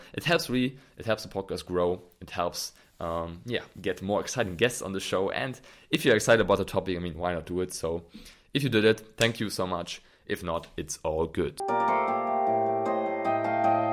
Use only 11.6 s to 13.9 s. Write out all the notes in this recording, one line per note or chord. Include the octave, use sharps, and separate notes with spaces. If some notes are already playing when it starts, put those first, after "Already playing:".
Already playing: G4
A#2 A#4 D5
D5
A3 A4 C5
A#2 G4 A#4
A3
A2
A3
A2 C5 D#5
A3
A2 D#5 G5
A3 F5 A5
A2 D#5 G5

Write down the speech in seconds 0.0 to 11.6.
It helps me, it helps the podcast grow, it helps um, yeah, get more exciting guests on the show. And if you're excited about the topic, I mean, why not do it? So if you did it, thank you so much. If not, it's all good.